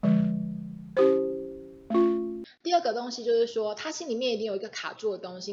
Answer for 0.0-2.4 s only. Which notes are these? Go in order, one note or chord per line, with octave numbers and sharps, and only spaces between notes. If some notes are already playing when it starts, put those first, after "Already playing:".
D3 F3 G#3
C#4 E4 G4 C5
A3 C#4 F4